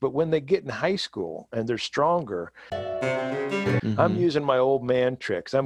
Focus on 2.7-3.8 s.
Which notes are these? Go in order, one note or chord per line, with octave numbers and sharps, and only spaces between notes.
F#4 D5 E5
C3
C4
C#3
G3
G2 B2 B4 C#5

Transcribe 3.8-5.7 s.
I'm Mhm. using my old man tricks. I'm